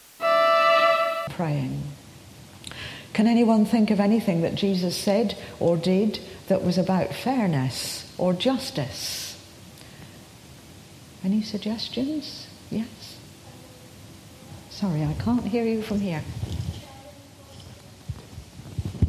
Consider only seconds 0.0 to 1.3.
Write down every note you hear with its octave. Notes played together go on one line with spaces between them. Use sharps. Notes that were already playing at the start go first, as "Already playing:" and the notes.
D5 E5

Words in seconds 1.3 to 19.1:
praying. Can anyone think of anything that Jesus said or did that was about fairness or justice? Any suggestions? Yes? Sorry, I can't hear you from here.